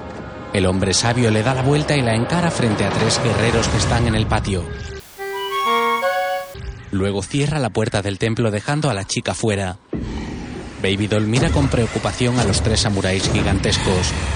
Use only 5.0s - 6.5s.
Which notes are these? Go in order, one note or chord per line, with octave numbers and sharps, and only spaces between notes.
G4
B5
C#6
A#3
C#5 F#5